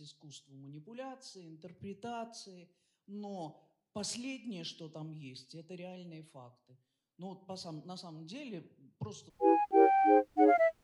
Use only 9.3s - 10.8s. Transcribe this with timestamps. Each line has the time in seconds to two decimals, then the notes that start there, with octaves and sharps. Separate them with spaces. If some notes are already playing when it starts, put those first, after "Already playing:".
9.40 E4 G4 B4 G#5
9.72 E4 G4 A#4 C#5 G5
10.05 D#4 G#4 C5
10.37 D#4 G#4 C#5 F#5
10.48 F5
10.58 E5